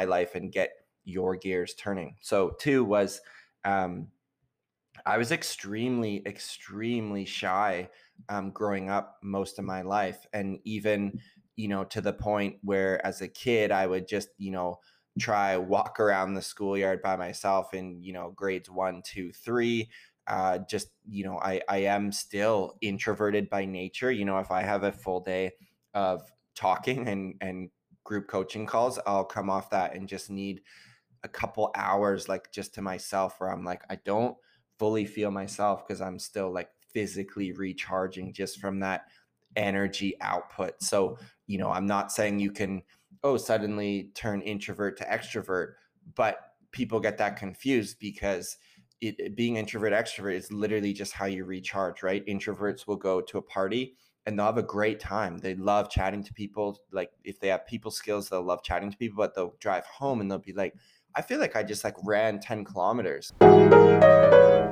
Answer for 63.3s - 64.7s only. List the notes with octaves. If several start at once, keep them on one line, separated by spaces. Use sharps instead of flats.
G#2 E3 G3 F#4 G#4
G#4 A#4
C#5 D#5
D5
B4 C#5